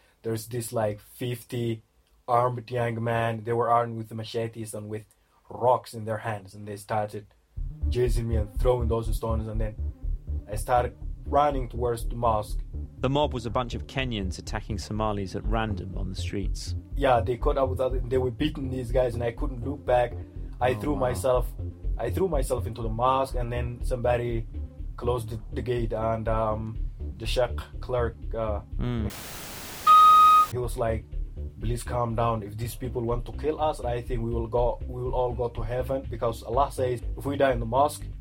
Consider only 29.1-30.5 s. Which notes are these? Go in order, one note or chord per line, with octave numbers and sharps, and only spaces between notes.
D#6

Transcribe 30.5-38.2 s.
he was like, "Please calm down. If these people want to kill us, I think we will go, we will all go to heaven because Allah says if we die in the mosque,